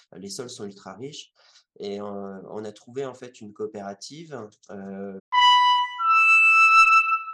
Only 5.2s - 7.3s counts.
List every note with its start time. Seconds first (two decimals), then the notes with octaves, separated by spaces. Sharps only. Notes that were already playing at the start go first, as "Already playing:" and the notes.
5.34 B5
6.01 E6